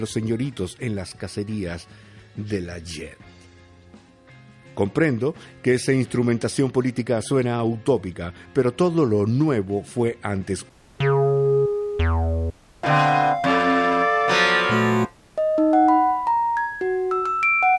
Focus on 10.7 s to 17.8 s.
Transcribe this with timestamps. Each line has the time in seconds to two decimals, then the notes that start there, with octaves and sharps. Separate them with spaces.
11.00 C#3 G#4
11.99 E2
12.83 B2 D3 C4 F5
13.44 F2 A4 D5
14.28 F3 F#3 B3
14.69 A#2 A3 F#4
15.38 D#5
15.58 D#4
15.73 F#5
15.88 B5
16.27 A#5
16.57 G#6
16.81 F#4
17.11 E6
17.26 E6
17.43 D7
17.63 F#5